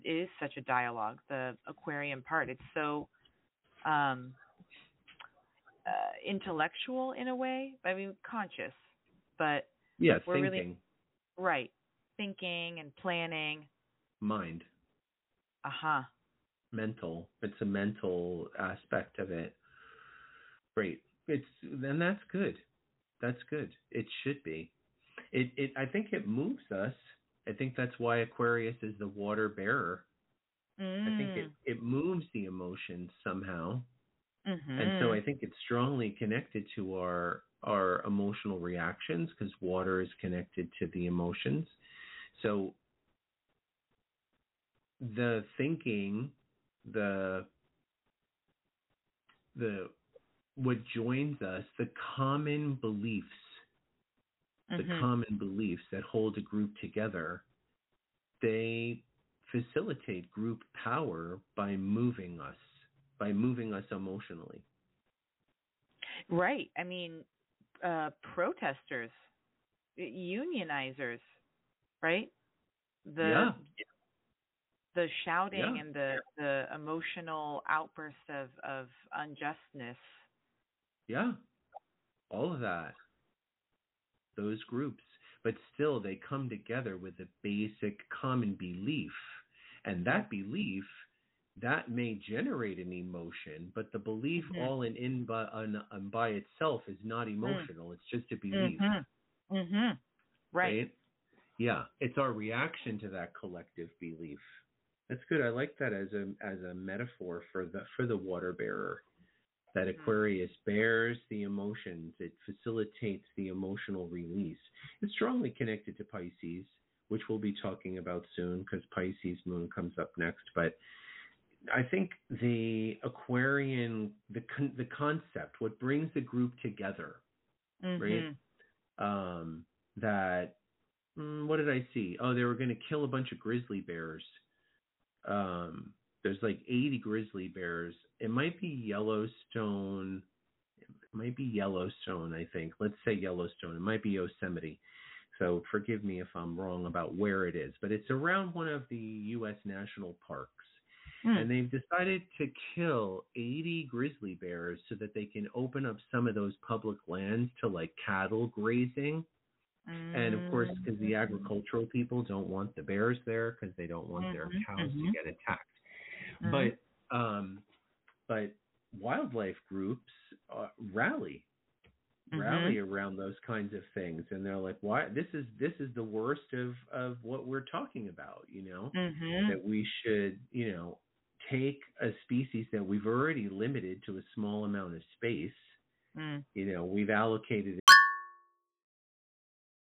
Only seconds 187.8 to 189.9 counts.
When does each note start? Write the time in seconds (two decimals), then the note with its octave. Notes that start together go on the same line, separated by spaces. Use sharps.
187.88 C#6 F#6 G#6 A6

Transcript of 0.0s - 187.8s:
is such a dialogue, the Aquarian part. It's so um uh, intellectual in a way. I mean conscious, but Yeah, We're really- Right. Thinking and planning. Mind. Uh-huh. Mental. It's a mental aspect of it. Great. It's then that's good. That's good. It should be. It it I think it moves us. I think that's why Aquarius is the water bearer. Mm. I think it, it moves the emotions somehow. Mm-hmm. And so I think it's strongly connected to our our emotional reactions because water is connected to the emotions. So the thinking, the the what joins us, the common beliefs, the Mhm. common beliefs that hold a group together, they facilitate group power by moving us, by moving us emotionally. Right. I mean, uh, protesters, unionizers, right? The Yeah. the shouting Yeah. and the the emotional outbursts of of unjustness. Yeah. All of that. Those groups. But still they come together with a basic common belief. And that belief, that may generate an emotion, but the belief Mhm. all in, in by, on, on by itself is not emotional. It's just a belief. Mhm. Mhm. Right. Yeah. It's our reaction to that collective belief. That's good. I like that as a as a metaphor for the for the water bearer. That Mhm. Aquarius bears the emotions. It facilitates the emotional release. It's strongly connected to Pisces, which we'll be talking about soon because Pisces moon comes up next. But I think the Aquarian, the con- the concept, what brings the group together, Mhm. um, that mm, what did I see? Oh, they were going to kill a bunch of grizzly bears. Um, there's like 80 grizzly bears. It might be Yellowstone. It might be Yellowstone, I think. Let's say Yellowstone. It might be Yosemite. So forgive me if I'm wrong about where it is, but it's around one of the U.S. national parks. Hmm. And they've decided to kill 80 grizzly bears so that they can open up some of those public lands to like cattle grazing. And of course, because the Mhm. agricultural people don't want the bears there because they don't want their Mhm, cows to mhm. get attacked. Mhm. But um, but wildlife groups uh, rally rally around those kinds of things, and they're like, "Why? This is this is the worst of of what we're talking about." You know, Mhm. that we should you know take a species that we've already limited to a small amount of space Mm. you know, we've allocated